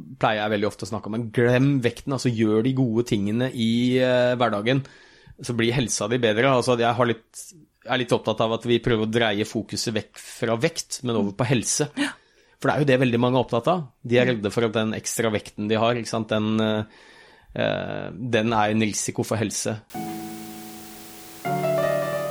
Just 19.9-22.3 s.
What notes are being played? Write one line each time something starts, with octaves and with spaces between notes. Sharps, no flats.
A2 E3 G#3 F#5
D3 F#3 F5
E5
D5
D#5
D5
D5